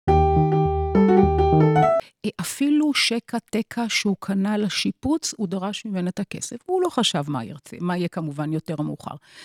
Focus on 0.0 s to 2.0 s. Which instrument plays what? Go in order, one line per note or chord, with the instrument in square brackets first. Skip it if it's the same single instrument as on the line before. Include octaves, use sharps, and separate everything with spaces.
[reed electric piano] D#2 [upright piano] G4
[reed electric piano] D#3
[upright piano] G4
[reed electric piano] D#2
[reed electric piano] G3 [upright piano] A4
[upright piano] F#4
G4
[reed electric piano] D#2
[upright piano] G4
[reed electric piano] D#3
[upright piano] A4
F#5
E5